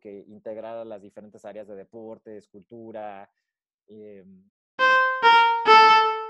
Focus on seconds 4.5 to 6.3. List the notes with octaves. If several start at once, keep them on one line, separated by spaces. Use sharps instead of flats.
C5
A#4
A4